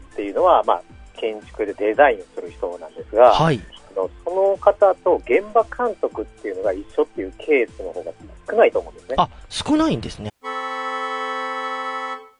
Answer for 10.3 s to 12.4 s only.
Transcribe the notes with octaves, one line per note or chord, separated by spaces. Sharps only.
C4 A4 B5 C#6